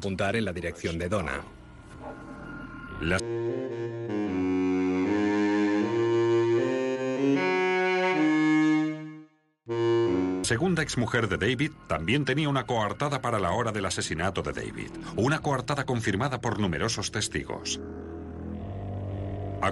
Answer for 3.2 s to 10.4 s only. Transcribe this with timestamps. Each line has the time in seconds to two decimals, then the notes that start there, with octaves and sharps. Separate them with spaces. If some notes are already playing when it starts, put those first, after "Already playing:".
Already playing: A#2
3.50 C3
3.69 A#2
3.88 A#2
4.07 G#2
4.27 F#2
5.04 G#2
5.81 A#2
6.59 C3
6.97 C3
7.17 C#3
7.36 F#3
8.14 D#3
9.69 A#2
10.07 F#2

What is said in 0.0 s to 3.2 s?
apuntar en la dirección de Donna. La